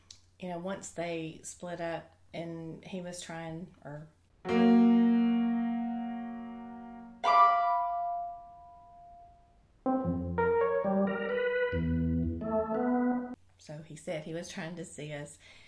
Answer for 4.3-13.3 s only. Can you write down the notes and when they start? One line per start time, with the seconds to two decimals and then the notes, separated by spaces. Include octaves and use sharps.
4.45 F#3 A#3
7.24 F5 B5 C#6 D6
9.86 C4
10.05 F2
10.38 A#4
10.61 C#5
10.84 G3
11.07 A#4
11.29 B4
11.72 E2
12.41 A3
12.75 B3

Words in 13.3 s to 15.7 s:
so he said, he was trying to see us